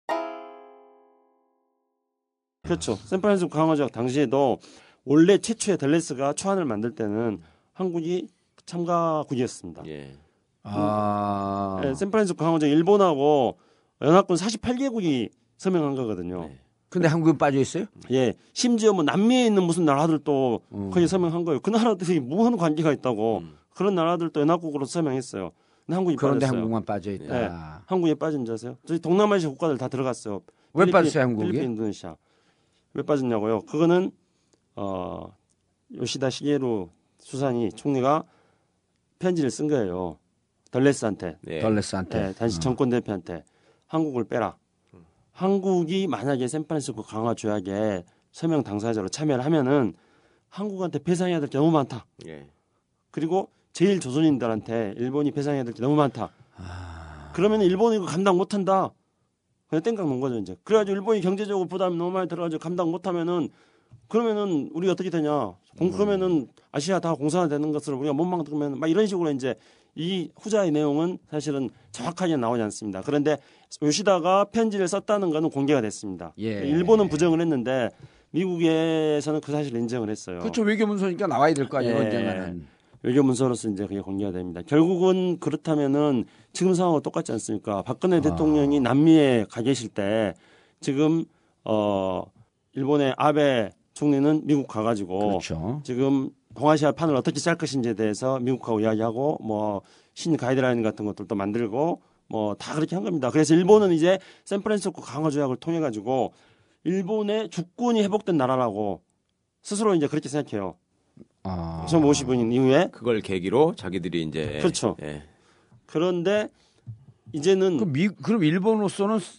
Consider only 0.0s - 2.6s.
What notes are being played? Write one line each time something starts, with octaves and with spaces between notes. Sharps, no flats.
C4 E4 F4 G#4 A#5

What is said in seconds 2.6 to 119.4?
그렇죠. 샌프란시스코 강화 조약 당시에도 원래 최초의 덜레스가 초안을 만들 때는 한국이 참가국이었습니다. 예. 아. 예, 샌프란시스코 강화 조약 일본하고 연합군 48개국이 서명한 거거든요. 네. 근데 한국은 빠져 있어요? 예, 심지어 뭐 남미에 있는 무슨 나라들도 음. 거기 서명한 거예요. 그 나라들이 무한 관계가 있다고 음. 그런 나라들도 연합국으로 서명했어요. 근데 한국이 그런데 빠졌어요. 한국만 빠져 있다. 네. 한국에 빠진 줄 아세요? 저희 동남아시아 국가들 다 들어갔어요. 왜 필리핀, 빠졌어요, 한국이? 필리핀, 인도네시아. 왜 빠졌냐고요? 그거는 어 요시다 시게루 수산이 총리가 편지를 쓴 거예요. 덜레스한테. 예. 덜레스한테. 네, 당시 정권 대표한테 한국을 빼라. 한국이 만약에 샌프란시스코 강화 조약에 서명 당사자로 참여를 하면은 한국한테 배상해야 될 게 너무 많다. 예. 그리고 제일 조선인들한테 일본이 배상해야 될 게 너무 많다. 아. 그러면 일본이 이거 감당 못한다. 그냥 땡깡 놓은 거죠 이제. 그래가지고 일본이 경제적으로 부담이 너무 많이 들어가지고 감당 못하면은 그러면은 우리 어떻게 되냐? 공- 그러면은 아시아 다 공산화 되는 것을 우리가 못 막으면 막 이런 식으로 이제 이 후자의 내용은 사실은 정확하게 나오지 않습니다. 그런데 요시다가 편지를 썼다는 것은 공개가 됐습니다. 예. 일본은 부정을 했는데 미국에서는 그 사실을 인정을 했어요. 그렇죠. 외교문서니까 나와야 될 거 아니에요, 예. 언젠가는. 외교 문서로서 이제 그게 공개가 됩니다. 결국은 그렇다면은 지금 상황과 똑같지 않습니까? 박근혜 대통령이 남미에 가 계실 때 지금 어 일본의 아베 총리는 미국 가가지고 그렇죠. 지금 동아시아 판을 어떻게 짤 것인지에 대해서 미국하고 이야기하고 뭐 신 가이드라인 같은 것들도 만들고 뭐 다 그렇게 한 겁니다. 그래서 일본은 이제 샌프란시스코 강화 조약을 통해 가지고 일본의 주권이 회복된 나라라고 스스로 이제 그렇게 생각해요. 아. 1950년 이후에 그걸 계기로 자기들이 이제 그렇죠. 예. 그런데 이제는 그 미, 그럼 일본으로서는